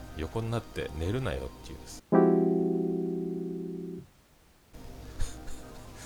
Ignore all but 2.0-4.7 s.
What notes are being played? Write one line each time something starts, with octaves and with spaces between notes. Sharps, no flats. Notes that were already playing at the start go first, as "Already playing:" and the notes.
F3 G#3 C4 E4 F#4 G4